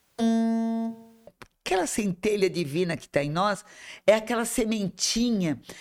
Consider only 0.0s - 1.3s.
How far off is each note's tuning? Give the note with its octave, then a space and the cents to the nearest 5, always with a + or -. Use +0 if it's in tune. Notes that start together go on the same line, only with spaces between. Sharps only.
A#3 -45